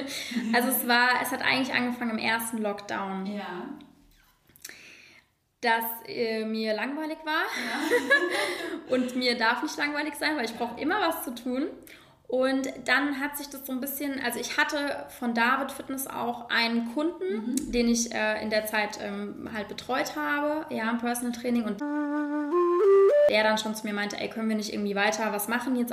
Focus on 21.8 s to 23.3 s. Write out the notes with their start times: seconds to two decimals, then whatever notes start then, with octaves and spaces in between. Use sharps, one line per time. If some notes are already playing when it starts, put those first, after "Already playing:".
Already playing: D4
22.52 F4
22.80 A4
22.84 G4
23.10 D5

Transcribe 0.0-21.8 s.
also es war, es hat eigentlich angefangen im ersten Lockdown. Ja dass äh, mir langweilig war. Ja. und mir darf nicht langweilig sein, weil ich brauche immer was zu tun. Und dann hat sich das so ein bisschen, also ich hatte von David Fitness auch einen Kunden, mhm. den ich äh, in der Zeit ähm, halt betreut habe, ja, im Personal Training, und